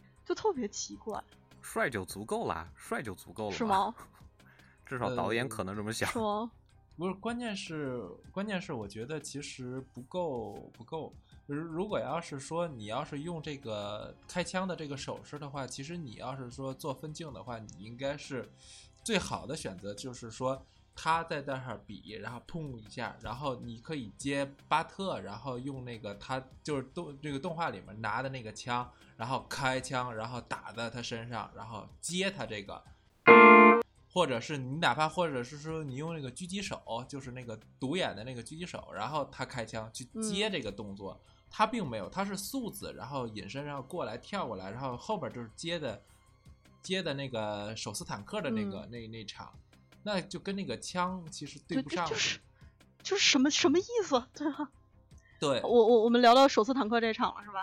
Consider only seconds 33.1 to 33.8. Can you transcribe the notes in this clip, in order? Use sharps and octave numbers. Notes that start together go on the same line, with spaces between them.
A3 A#3 D4 F4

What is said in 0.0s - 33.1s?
就特别奇怪，帅就足够了，帅就足够了，是吗？至少导演可能这么想。是吗？不是，关键是关键是，我觉得其实不够不够。如果要是说你要是用这个开枪的这个手势的话，其实你要是说做分镜的话，你应该是最好的选择，就是说。他在那儿比，然后砰一下，然后你可以接巴特，然后用那个他就是动这个动画里面拿的那个枪，然后开枪，然后打在他身上，然后接他这个，